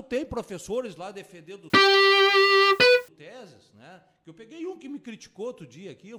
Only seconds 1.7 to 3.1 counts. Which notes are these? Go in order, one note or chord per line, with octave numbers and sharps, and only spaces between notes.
G4
B4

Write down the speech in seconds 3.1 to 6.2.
teses, né? Que eu peguei um que me criticou outro dia aqui, eu